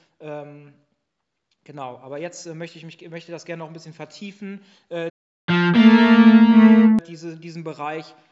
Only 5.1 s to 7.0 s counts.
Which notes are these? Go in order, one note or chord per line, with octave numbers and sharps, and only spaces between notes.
F3
A3 A#3
A3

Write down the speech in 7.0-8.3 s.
diese, diesen Bereich.